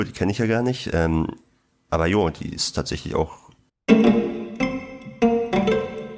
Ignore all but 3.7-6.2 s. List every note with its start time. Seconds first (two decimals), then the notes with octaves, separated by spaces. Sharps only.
3.89 D#3 G#3 A3 C#4
4.04 A#2 G#3
4.60 C4 C6
5.22 A#3
5.53 F#3 G3
5.67 A4 C5